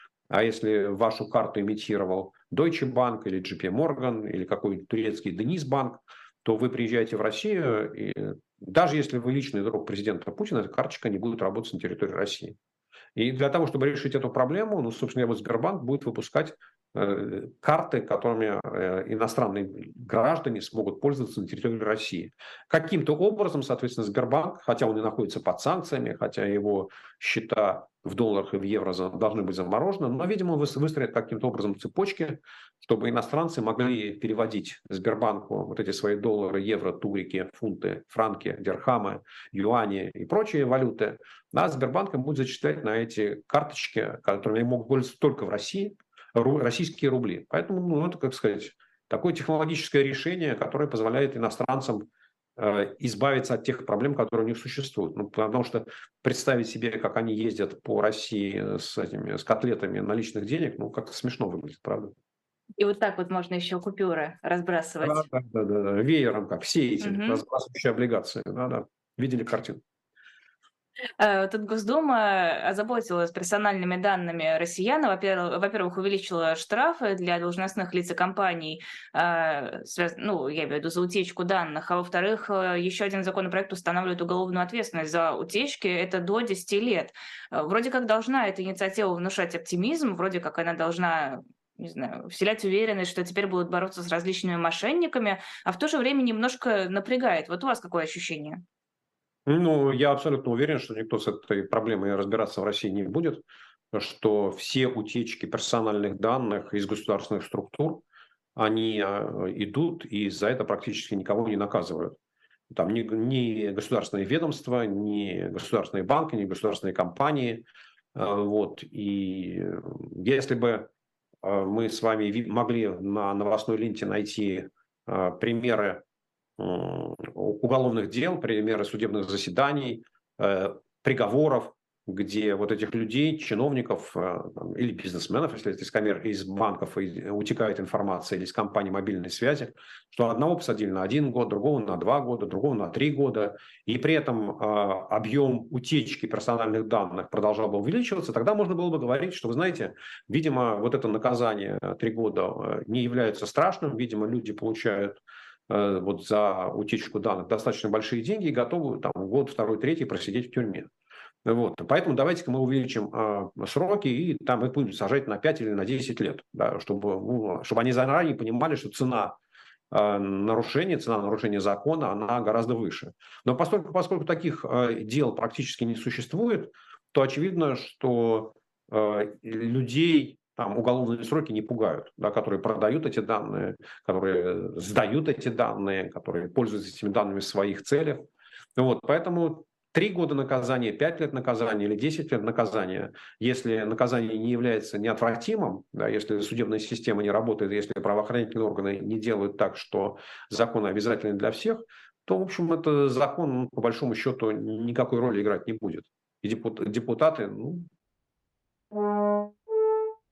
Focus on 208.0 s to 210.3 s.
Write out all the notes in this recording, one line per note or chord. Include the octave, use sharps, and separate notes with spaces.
G#3
A4